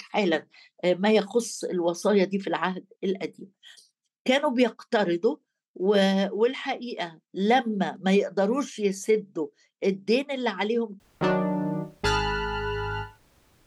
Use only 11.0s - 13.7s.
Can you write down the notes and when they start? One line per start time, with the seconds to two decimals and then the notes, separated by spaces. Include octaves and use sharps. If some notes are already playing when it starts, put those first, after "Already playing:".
11.21 D#3 F#3 D4 D#4
12.03 G#1 G#4 A5 B5 F6 F#6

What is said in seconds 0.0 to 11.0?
حالا آه، ما يخص الوصايا دي في العهد القديم. كانوا بيقترضوا والحقيقة لما ما يقدروش يسدوا الدين اللي عليهم